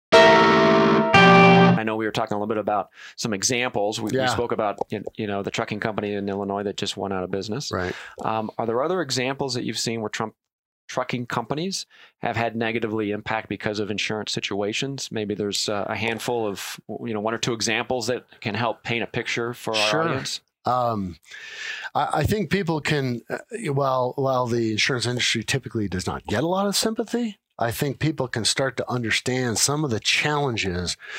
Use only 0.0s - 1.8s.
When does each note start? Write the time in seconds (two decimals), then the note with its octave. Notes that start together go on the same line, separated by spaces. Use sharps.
0.13 A3 E4 G4 A#4 E5
1.14 B2 F3 G4 D5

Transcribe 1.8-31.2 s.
I know we were talking a little bit about some examples. We, yeah. we spoke about you know the trucking company in Illinois that just went out of business. Right. Um, are there other examples that you've seen where Trump trucking companies have had negatively impact because of insurance situations. Maybe there's a handful of you know one or two examples that can help paint a picture for our sure. audience. Um, I, I, think people can, uh, while while the insurance industry typically does not get a lot of sympathy, I think people can start to understand some of the challenges